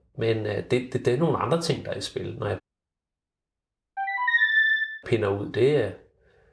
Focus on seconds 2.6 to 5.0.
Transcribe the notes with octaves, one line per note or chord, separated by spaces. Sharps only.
G5
B6
B5
A#6
A6